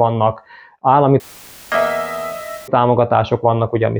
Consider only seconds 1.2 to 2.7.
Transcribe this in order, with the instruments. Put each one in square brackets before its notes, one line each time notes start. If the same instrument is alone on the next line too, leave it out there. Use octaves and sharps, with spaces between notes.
[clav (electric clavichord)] E2 A#3 [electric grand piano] D#5 E5